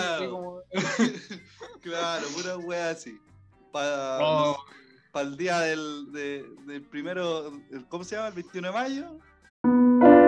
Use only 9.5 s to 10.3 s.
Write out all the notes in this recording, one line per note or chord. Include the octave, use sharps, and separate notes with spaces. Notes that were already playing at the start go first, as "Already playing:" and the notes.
B3
D4 F4 B4